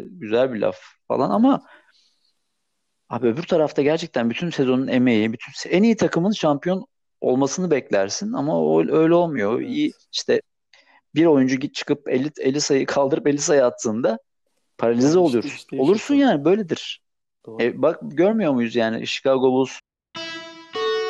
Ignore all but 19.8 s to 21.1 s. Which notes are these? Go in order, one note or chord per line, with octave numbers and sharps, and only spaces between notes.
E4
F#4 A4